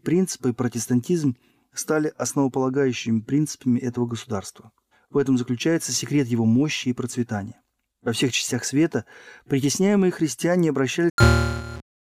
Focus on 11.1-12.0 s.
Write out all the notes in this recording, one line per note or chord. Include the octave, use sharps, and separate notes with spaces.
D#2 A#2 F6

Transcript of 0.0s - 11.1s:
принципы и протестантизм стали основополагающими принципами этого государства. В этом заключается секрет его мощи и процветания. Во всех частях света притесняемые христиане обращали